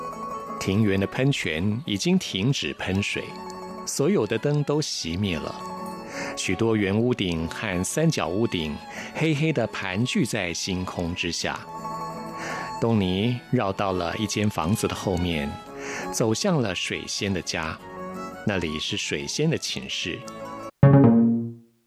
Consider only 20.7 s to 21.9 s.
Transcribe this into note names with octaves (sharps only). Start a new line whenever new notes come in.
C#3
C#3
A#2